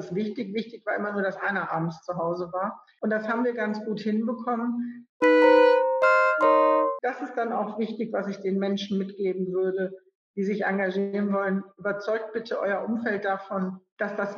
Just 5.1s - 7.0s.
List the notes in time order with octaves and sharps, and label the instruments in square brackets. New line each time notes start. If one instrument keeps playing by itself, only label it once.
[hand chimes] D#4 B6 [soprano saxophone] B4
[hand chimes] C5 A#5
[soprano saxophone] C5 [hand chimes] D#5 F6
[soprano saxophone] D#4 [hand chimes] A#4 C#5 C6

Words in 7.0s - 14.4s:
Das ist dann auch wichtig, was ich den Menschen mitgeben würde, die sich engagieren wollen. Überzeugt bitte euer Umfeld davon, dass das